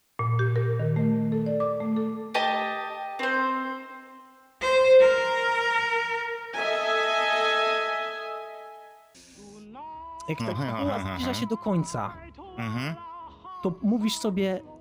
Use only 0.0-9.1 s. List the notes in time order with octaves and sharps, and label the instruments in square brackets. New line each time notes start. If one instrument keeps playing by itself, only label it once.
[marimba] A#2
G4
A#4
D#3
A3
A4
D5
D6
A3
A4
[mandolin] G4 D#5 A5
C4 C5
[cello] C5
A#4
[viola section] A4 D#5 E5 G#5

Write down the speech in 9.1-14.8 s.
Jak ta Aha, fabuła aha, zbliża się do końca, Mhm. to mówisz sobie,